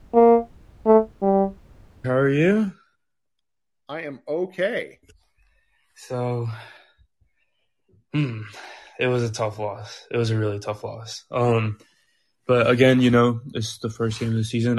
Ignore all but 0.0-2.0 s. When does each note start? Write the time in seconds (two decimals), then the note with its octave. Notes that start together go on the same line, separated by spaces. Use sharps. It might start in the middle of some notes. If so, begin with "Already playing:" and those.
0.14 A#3
0.86 A3
1.22 G3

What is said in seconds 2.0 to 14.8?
How are you? I am okay. So, hmm, it was a tough loss. It was a really tough loss. Um, but again, you know, it's the first game of the season.